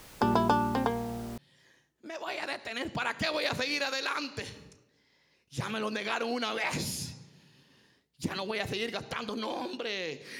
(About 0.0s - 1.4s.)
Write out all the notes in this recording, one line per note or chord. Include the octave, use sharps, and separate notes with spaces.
A#1 A#2 G3 D4
E4
D4
C4
A#3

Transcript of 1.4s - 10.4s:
me voy a detener, ¿para qué voy a seguir adelante? Ya me lo negaron una vez. Ya no voy a seguir gastando nombre.